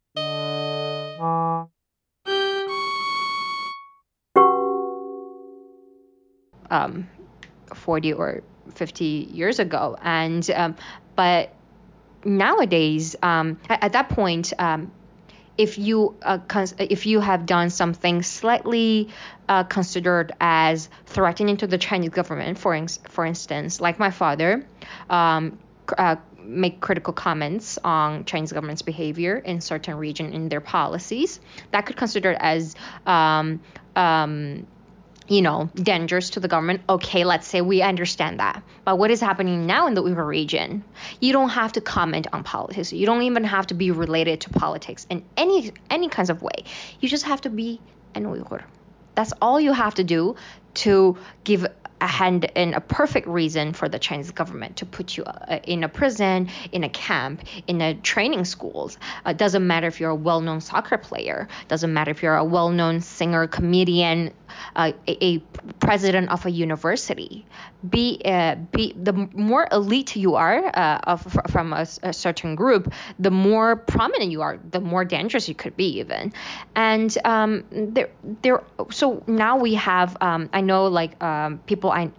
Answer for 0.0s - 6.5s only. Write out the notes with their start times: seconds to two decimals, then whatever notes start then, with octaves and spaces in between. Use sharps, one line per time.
0.17 D3 D#5
1.18 E3
2.27 G4 G6
2.69 C#6
4.36 C#4 F#4 G4 B4 F#5 C#6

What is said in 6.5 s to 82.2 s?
um, 40 or 50 years ago and um, but nowadays um, at, at, that point um, if you uh, cons- if you have done something slightly uh, considered as threatening to the Chinese government, for in- for instance, like my father, um, uh, make critical comments on Chinese government's behavior in certain region in their policies, that could consider as um, um, you know, dangerous to the government. Okay, let's say we understand that. But what is happening now in the Uyghur region? You don't have to comment on politics. You don't even have to be related to politics in any any kinds of way. You just have to be an Uyghur. That's all you have to do to give a hand in a perfect reason for the Chinese government to put you uh, in a prison, in a camp, in a training schools. Uh, doesn't matter if you're a well-known soccer player. Doesn't matter if you're a well-known singer, comedian, uh, a, president of a university. Be uh, be the more elite you are uh, of, from a, a, certain group, the more prominent you are, the more dangerous you could be even. And um, there there so now we have um, I know like um, people I